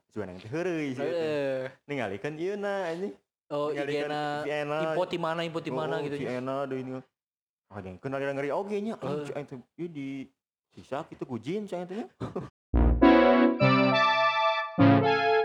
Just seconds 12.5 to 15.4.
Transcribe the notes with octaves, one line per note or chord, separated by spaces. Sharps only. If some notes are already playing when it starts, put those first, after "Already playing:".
A#1 D#2
B3 C#4 E4 F#4 C5 C#5
C3 G3 D5 E6 D7
E5 A5 D6 A6
A2 C#3 F3
A4 F5 G#5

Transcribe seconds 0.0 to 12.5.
Sugan yang teh heureuy sih. Heeh. Ningalikeun ieu na anjing. Oh, igena Vienna. info di mana, info di mana Oh, gitu. Vienna deui ini. Ah, yang kenal ngeri oge nya. Eh. Anjing ieu di sisa gitu ku jin cenah teh nya.